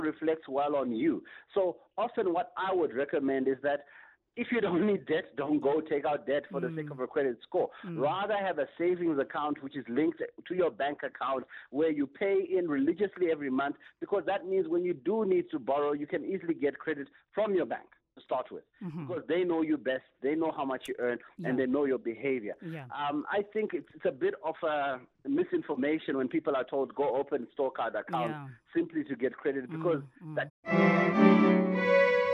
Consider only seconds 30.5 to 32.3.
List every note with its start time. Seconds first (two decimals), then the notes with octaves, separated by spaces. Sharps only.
30.69 E3 F3 G3 F4 E5
31.15 F#3 G#3 A3 D4 E4 G4
31.44 F#3
31.75 B4 C#5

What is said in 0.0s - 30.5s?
reflects well on you. So often, what I would recommend is that if you don't need debt, don't go take out debt for mm. the sake of a credit score. Mm. Rather, have a savings account which is linked to your bank account where you pay in religiously every month because that means when you do need to borrow, you can easily get credit from your bank to start with mm-hmm. because they know you best, they know how much you earn, yeah. and they know your behavior. Yeah. Um, I think it's, it's a bit of a misinformation when people are told go open store card account yeah. simply to get credit mm, because mm, mm. that